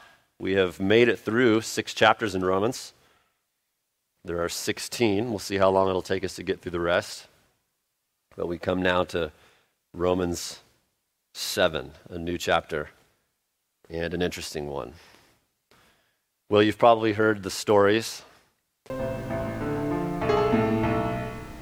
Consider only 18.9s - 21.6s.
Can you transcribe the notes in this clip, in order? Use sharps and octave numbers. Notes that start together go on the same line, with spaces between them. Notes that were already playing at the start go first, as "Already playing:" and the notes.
Already playing: C3 C5
A1
A1
D3
F3
B1 A4
G#4
A4
A2
B1 A4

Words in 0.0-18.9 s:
We have made it through six chapters in Romans. There are 16. We'll see how long it'll take us to get through the rest. But we come now to Romans 7, a new chapter, and an interesting one. Well, you've probably heard the stories.